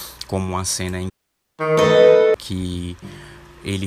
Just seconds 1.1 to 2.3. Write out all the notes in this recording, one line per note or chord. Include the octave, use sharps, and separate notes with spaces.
D#3
A4 B4 D#5